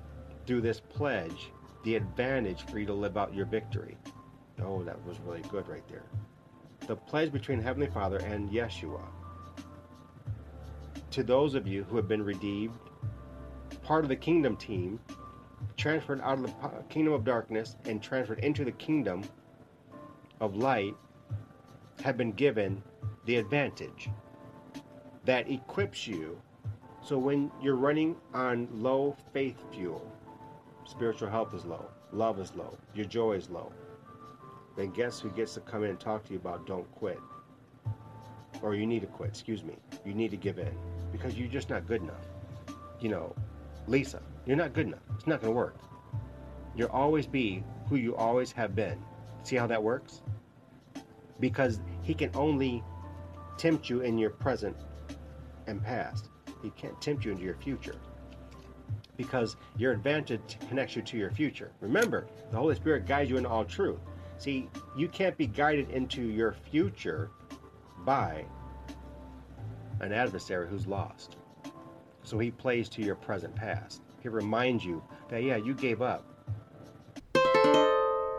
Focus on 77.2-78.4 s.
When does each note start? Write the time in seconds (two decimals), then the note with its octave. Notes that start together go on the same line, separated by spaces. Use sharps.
77.35 C5
77.45 E5
77.54 A4
77.64 D4
77.74 D#5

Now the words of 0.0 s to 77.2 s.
through this pledge the advantage for you to live out your victory. Oh, that was really good right there. The pledge between Heavenly Father and Yeshua. To those of you who have been redeemed, part of the kingdom team, transferred out of the kingdom of darkness and transferred into the kingdom of light have been given the advantage that equips you so when you're running on low faith fuel, spiritual health is low, love is low, your joy is low, then guess who gets to come in and talk to you about don't quit? Or you need to quit, excuse me. You need to give in because you're just not good enough. You know, Lisa, you're not good enough. It's not going to work. You'll always be who you always have been. See how that works? because he can only tempt you in your present and past. He can't tempt you into your future because your advantage connects you to your future. Remember, the Holy Spirit guides you into all truth. See, you can't be guided into your future by an adversary who's lost. So he plays to your present past. He reminds you that, yeah, you gave up